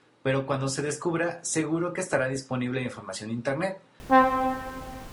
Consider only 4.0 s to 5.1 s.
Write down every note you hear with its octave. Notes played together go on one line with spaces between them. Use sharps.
C4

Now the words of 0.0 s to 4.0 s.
pero cuando se descubra seguro que estará disponible información en Internet,